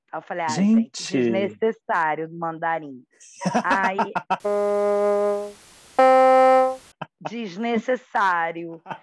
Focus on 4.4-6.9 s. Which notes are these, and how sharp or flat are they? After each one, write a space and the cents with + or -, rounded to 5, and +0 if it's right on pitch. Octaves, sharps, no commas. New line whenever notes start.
G#3 -25
C4 -10